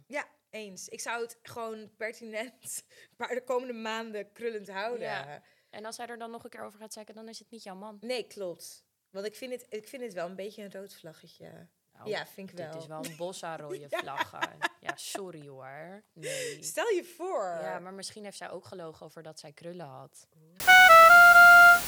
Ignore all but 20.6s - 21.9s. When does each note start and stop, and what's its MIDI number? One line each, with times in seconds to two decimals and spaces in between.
20.68 20.88 78
20.89 21.05 76
21.10 21.29 77
21.34 21.72 77